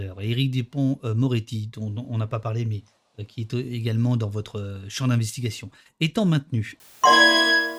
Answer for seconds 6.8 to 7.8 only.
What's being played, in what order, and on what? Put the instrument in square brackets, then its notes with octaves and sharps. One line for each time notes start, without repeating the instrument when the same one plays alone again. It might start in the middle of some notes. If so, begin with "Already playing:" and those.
[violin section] A#3 E4 G#6 [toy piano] D5 F#5 C6